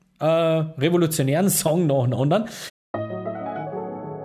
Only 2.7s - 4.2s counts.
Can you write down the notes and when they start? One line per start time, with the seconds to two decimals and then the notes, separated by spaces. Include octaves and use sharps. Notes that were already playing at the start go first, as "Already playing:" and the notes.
2.94 A2 D#5
3.10 F#3
3.25 A3 E5
3.35 F#5
3.40 C#4
3.46 G#5
3.56 D#3 F#5
3.67 C#5
3.72 F#3 G#4
3.77 A4
3.87 B3
4.02 D#3